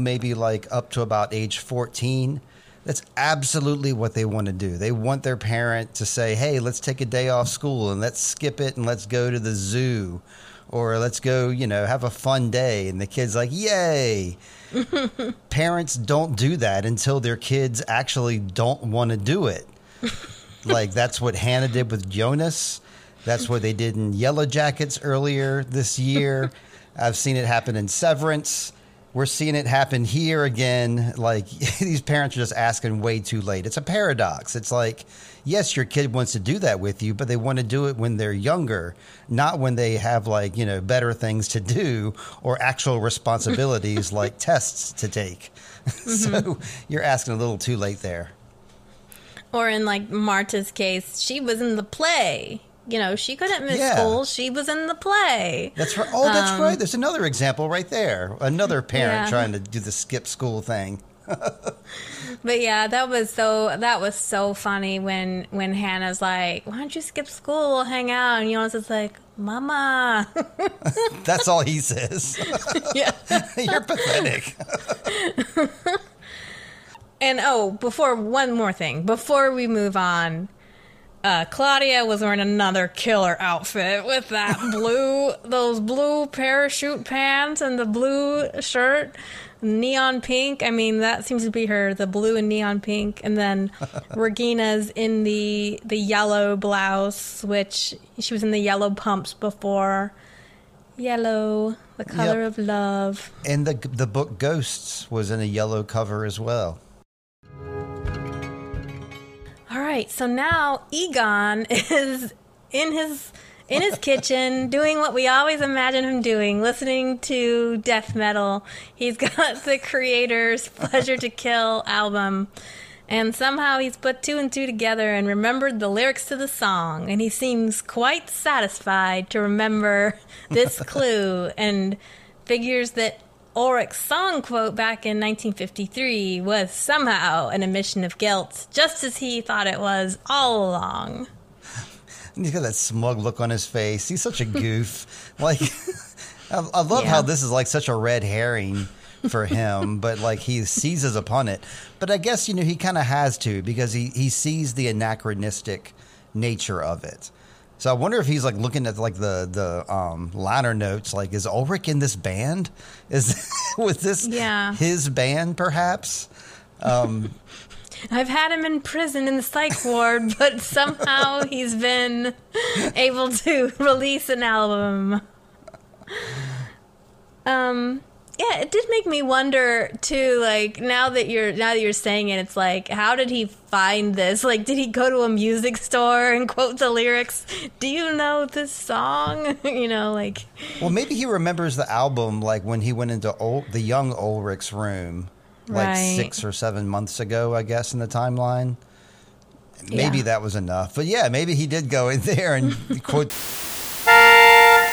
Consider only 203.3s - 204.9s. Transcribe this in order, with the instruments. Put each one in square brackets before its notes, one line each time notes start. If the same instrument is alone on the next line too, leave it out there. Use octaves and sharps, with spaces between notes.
[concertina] A#4 F5 A5